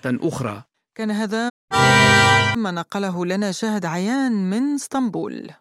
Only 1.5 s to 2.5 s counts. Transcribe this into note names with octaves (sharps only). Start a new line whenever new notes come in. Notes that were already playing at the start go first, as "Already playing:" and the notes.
E2 G#2 C3 G4 A#4 G5 B5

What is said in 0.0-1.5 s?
أخرى. كان هذا